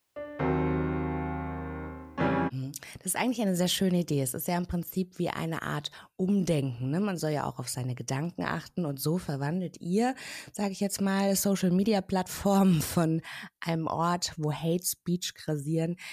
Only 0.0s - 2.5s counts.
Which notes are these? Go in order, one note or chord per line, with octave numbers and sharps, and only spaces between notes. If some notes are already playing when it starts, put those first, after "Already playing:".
D4
D#2 D#3 F#3 C4
F2 C#3 E3 G3 C#4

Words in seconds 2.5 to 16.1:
Mhm. Das ist eigentlich eine sehr schöne Idee. Es ist ja im Prinzip wie eine Art Umdenken. Ne? Man soll ja auch auf seine Gedanken achten und so verwandelt ihr, sage ich jetzt mal, Social-Media-Plattformen von einem Ort, wo Hate Speech grasieren,